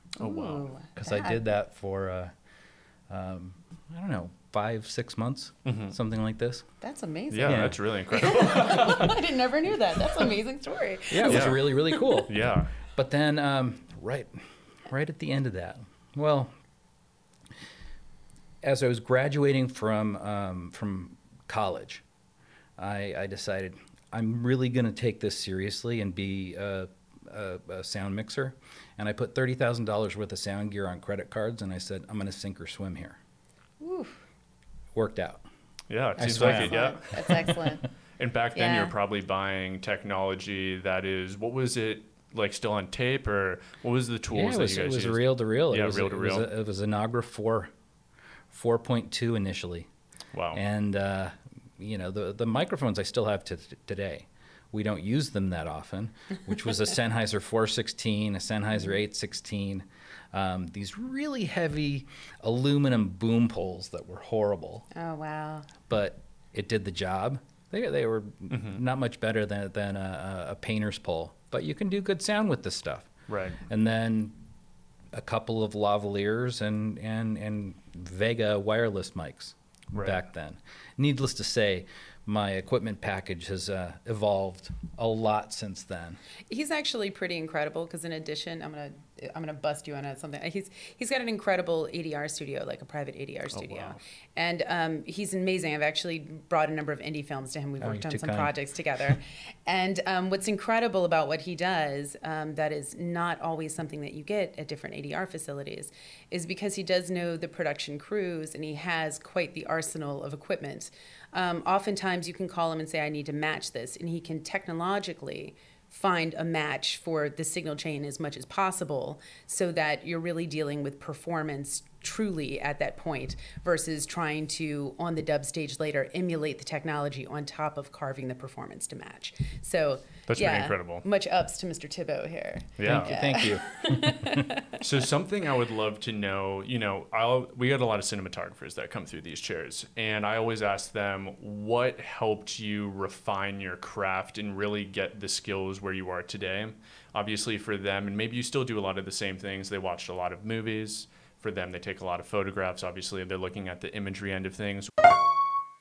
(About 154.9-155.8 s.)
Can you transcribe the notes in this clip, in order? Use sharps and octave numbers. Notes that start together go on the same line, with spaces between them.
D#5
F5
C#6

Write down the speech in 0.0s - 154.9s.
Oh, wow. Because I did that for uh, um, I don't know, five, six months, something like this. That's amazing. Yeah, Yeah. that's really incredible. I didn't never knew that. That's an amazing story. Yeah, it was really, really cool. yeah. But then, um, right, right at the end of that, well, as I was graduating from um, from college, I, I decided I'm really going to take this seriously and be a, a, a sound mixer. And I put thirty thousand dollars worth of sound gear on credit cards, and I said I'm going to sink or swim here. Worked out. Yeah, it I seems like it. Yeah. That's excellent. And back then, Yeah. you're probably buying technology that is, what was it, like still on tape, or what was the tools Yeah, it that was, you it was used? reel to reel. Yeah, it was, reel to reel. It was a Nagra four, four point two initially. Wow. And uh, you know the the microphones I still have to today. We don't use them that often, which was a Sennheiser 416, a Sennheiser 816. Um, these really heavy aluminum boom poles that were horrible, Oh wow. but it did the job. They, they were not much better than, than a, a painter's pole, but you can do good sound with this stuff. right. And then a couple of lavaliers and, and, and Vega wireless mics Right. back then. Needless to say, my equipment package has uh, evolved a lot since then. He's actually pretty incredible because in addition, I'm gonna I'm gonna bust you on something. He's he's got an incredible ADR studio, like a private ADR studio, wow. and um, he's amazing. I've actually brought a number of indie films to him. We've Oh, worked on some kind. projects together, and um, what's incredible about what he does um, that is not always something that you get at different ADR facilities is because he does know the production crews and he has quite the arsenal of equipment. Um, oftentimes, you can call him and say, "I need to match this," and he can technologically find a match for the signal chain as much as possible so that you're really dealing with performance truly at that point versus trying to on the dub stage later emulate the technology on top of carving the performance to match so That's pretty yeah, incredible. much ups to mr Tibbo here Yeah. Thank you. Thank you. So something I would love to know, you know, I'll we got a lot of cinematographers that come through these chairs, and I always ask them what helped you refine your craft and really get the skills where you are today. Obviously, for them, and maybe you still do a lot of the same things. They watched a lot of movies. For them, they take a lot of photographs. Obviously, they're looking at the imagery end of things.